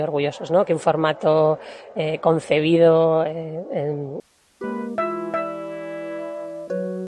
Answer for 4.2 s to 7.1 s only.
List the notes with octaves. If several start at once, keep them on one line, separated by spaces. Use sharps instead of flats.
C#2 G#3 A#3 G4 B4
E3 E4 F4 E5
D5 E5
F#3 F#4 B4 C#5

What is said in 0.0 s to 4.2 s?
orgullosos, ¿no? Que un formato eh, concebido eh, en-